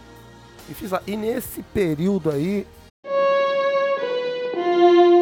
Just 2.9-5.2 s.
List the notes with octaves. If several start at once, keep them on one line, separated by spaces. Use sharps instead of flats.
C#5
B4
F4